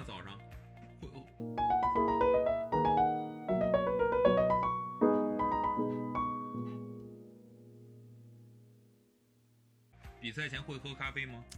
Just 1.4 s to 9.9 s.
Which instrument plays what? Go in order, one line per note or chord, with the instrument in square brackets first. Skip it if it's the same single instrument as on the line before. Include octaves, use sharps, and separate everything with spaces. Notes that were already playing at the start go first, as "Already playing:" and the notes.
Already playing: [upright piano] A#2 A#3 D#4
[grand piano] G#5
F#5
B5
[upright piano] A#3 E4 G#4 [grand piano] B5
[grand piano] A#5
B4
D#5
E5
[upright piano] D#3 A#3 D#4 G#4 B4 [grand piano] A#5
[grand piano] G#5
F#5
[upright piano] B2 F#3 A#3 [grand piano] E5
[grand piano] D#5
C#5
B4
A#4
B4
[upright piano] B2 F#3 B3 [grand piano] C#5
[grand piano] D#5
B5
C#6
[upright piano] G#3 B3 D#4 G#4 B4
[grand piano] B5
A#5
B5
[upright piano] B2 G#3 D#4 G#4
[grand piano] C#6
[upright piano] A#2 G#3 B3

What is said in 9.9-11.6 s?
比赛前会喝咖啡吗？